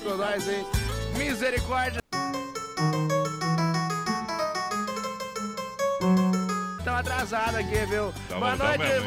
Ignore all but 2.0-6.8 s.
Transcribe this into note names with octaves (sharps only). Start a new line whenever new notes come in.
C#3 F#4
C5
A4
D#3 F#4
C5
C#5
A4
E3 F#4
E4
F#4
G#4
A3 F#4
E4
D#4
F#4
G#3 G#4
C5
A4
C5
C5
G#3 A4
C5
C#5
F#3 C5
C5
A4
G#4